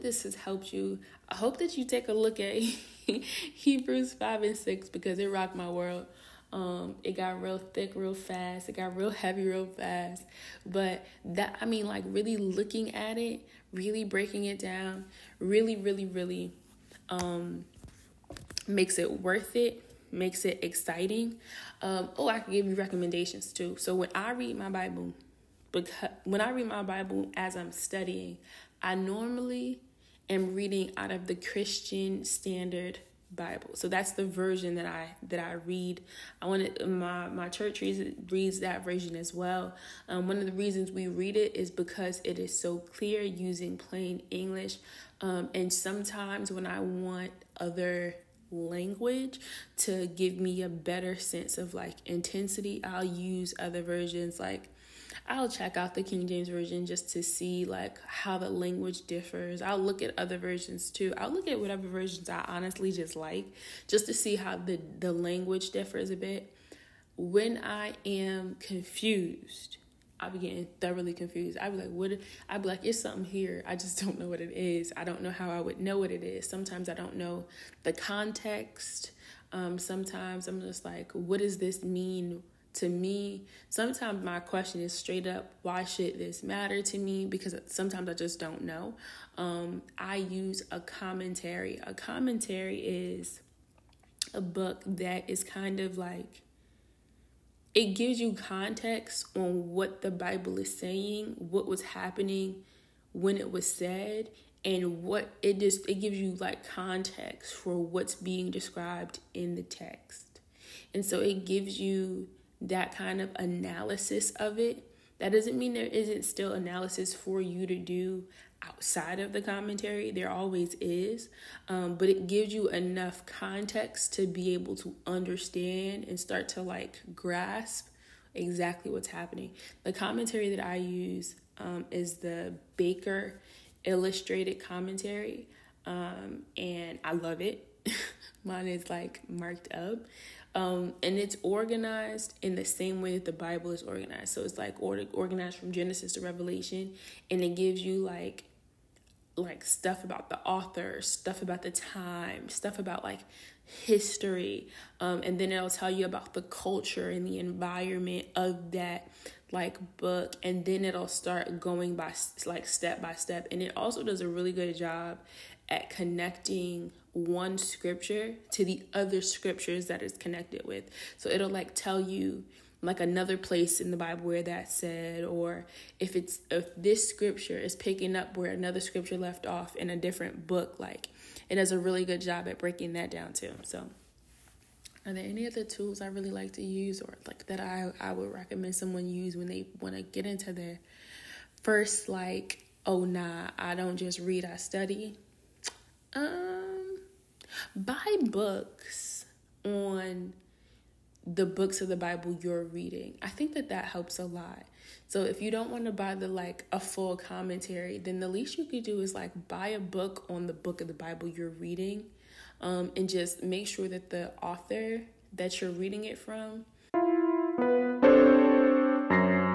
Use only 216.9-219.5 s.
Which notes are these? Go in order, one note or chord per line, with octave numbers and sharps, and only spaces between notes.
E4 F4
B3 B4
C4 D4 G4 A4 C5 C#5
F#2 A#6 C7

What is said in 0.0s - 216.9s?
this has helped you. I hope that you take a look at Hebrews 5 and 6 because it rocked my world. Um, it got real thick real fast. It got real heavy real fast. But that, I mean, like really looking at it, really breaking it down, really, really, really um, makes it worth it, makes it exciting. Um, oh, I can give you recommendations too. So when I read my Bible, because when I read my Bible as I'm studying, I normally am reading out of the Christian Standard Bible. So that's the version that I that I read. I wanted my my church reads reads that version as well. Um, one of the reasons we read it is because it is so clear using plain English. Um, and sometimes when I want other language to give me a better sense of like intensity, I'll use other versions like I'll check out the King James version just to see like how the language differs. I'll look at other versions too. I'll look at whatever versions I honestly just like just to see how the the language differs a bit. When I am confused, I'll be getting thoroughly confused. I'd be like, what? I'd be like, it's something here. I just don't know what it is. I don't know how I would know what it is. Sometimes I don't know the context. Um, sometimes I'm just like, what does this mean to me? Sometimes my question is straight up, why should this matter to me? Because sometimes I just don't know. Um, I use a commentary. A commentary is a book that is kind of like it gives you context on what the Bible is saying, what was happening when it was said, and what it just it gives you like context for what's being described in the text. And so it gives you that kind of analysis of it. That doesn't mean there isn't still analysis for you to do outside of the commentary. There always is. Um, but it gives you enough context to be able to understand and start to like grasp exactly what's happening. The commentary that I use um, is the Baker Illustrated Commentary, um, and I love it. Mine is like marked up. Um, and it's organized in the same way that the Bible is organized. So it's like order, organized from Genesis to Revelation, and it gives you like like stuff about the author, stuff about the time, stuff about like history, um, and then it'll tell you about the culture and the environment of that like book, and then it'll start going by like step by step, and it also does a really good job at connecting one scripture to the other scriptures that it's connected with. So it'll like tell you like another place in the Bible where that said, or if it's if this scripture is picking up where another scripture left off in a different book, like it does a really good job at breaking that down too. So are there any other tools I really like to use or like that I, I would recommend someone use when they want to get into their first like, oh nah, I don't just read, I study? Um buy books on the books of the Bible you're reading. I think that that helps a lot. So if you don't want to buy the like a full commentary, then the least you could do is like buy a book on the book of the Bible you're reading, um, and just make sure that the author that you're reading it from